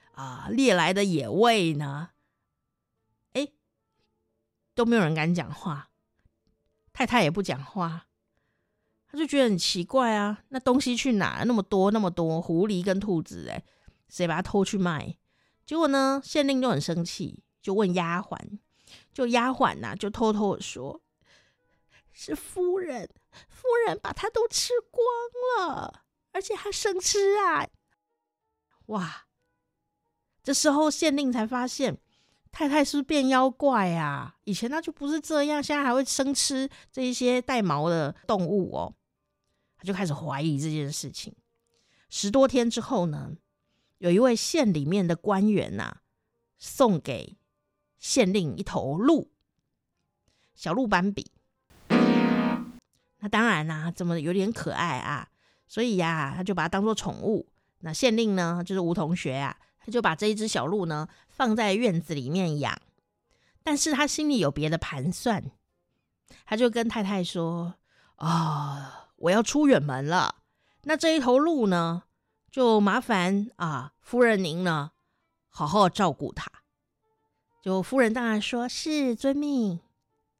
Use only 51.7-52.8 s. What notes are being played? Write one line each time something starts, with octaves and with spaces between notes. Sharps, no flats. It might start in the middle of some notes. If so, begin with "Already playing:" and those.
F3 G#3 A#3 B3 C#4 D#4